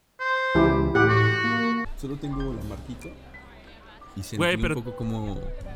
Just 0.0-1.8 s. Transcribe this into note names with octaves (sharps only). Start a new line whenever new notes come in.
C5
C#2 E3 E4 G4
A2 G4 F#5
F#4
A#3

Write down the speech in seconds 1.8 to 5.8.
Solo tengo la marquita. Y sentí Güey, pero un poco como,